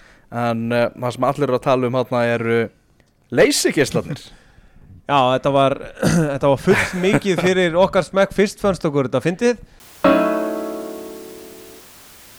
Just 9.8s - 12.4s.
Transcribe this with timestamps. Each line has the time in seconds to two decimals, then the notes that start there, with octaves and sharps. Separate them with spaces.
10.04 F#3 A3 C#4 D#4 E4